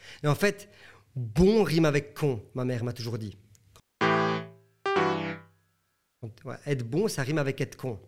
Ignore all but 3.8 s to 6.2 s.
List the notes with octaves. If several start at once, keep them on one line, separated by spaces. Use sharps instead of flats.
A2 E3 G4
G4
G2 E3 F#4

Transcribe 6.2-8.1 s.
être bon, ça rime avec être con.